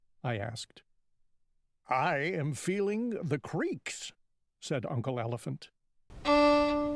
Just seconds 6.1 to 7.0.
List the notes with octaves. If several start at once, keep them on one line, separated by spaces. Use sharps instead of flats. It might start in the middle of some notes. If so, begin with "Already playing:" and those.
D4